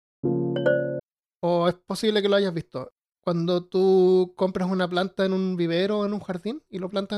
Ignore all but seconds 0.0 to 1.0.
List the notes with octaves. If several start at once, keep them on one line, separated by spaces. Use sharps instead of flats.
C#3 F3 A#3
C#5
C5 D5